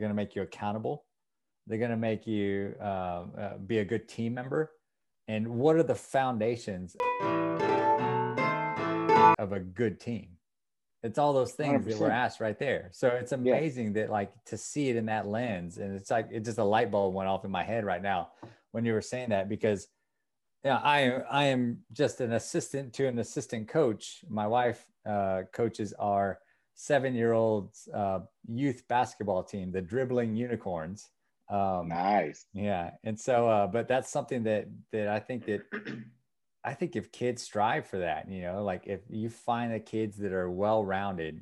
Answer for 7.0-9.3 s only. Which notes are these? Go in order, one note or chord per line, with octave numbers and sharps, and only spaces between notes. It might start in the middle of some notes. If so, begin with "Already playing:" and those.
Already playing: B4
A2 E3 G3
A2 G3 A4
G4
A4
B2 F#3 A3
D#3 A3 C5
A2 E3 A3
A4
A2 E3 A3 B4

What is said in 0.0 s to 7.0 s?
going to make you accountable. They're going to make you uh, uh, be a good team member and what are the foundations